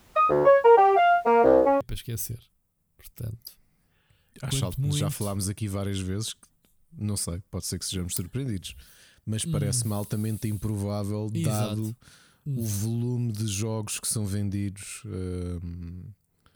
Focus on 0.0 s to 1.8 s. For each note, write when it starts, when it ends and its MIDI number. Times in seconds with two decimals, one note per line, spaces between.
0.16 0.24 87
0.29 0.41 38
0.45 0.57 73
0.64 0.76 70
0.76 0.95 67
0.96 1.15 77
1.25 1.41 58
1.43 1.60 36
1.65 1.78 61